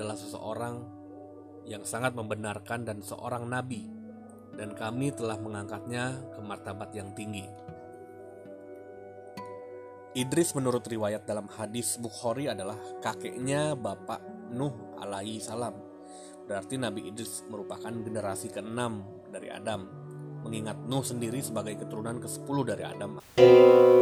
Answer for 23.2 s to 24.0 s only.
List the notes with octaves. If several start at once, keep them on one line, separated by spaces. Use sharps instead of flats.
B2 C4 F5 B5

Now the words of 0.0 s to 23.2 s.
adalah seseorang yang sangat membenarkan dan seorang nabi, dan kami telah mengangkatnya ke martabat yang tinggi. Idris menurut riwayat dalam hadis Bukhari adalah kakeknya Bapak Nuh alaihi salam. Berarti Nabi Idris merupakan generasi keenam dari Adam mengingat Nuh sendiri sebagai keturunan ke-10 dari Adam